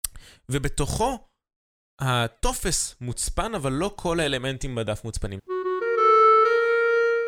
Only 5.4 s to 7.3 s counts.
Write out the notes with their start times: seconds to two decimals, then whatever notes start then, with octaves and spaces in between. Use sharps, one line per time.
5.49 F#4
5.65 F#4
5.81 A#4
5.97 A4
6.45 A#4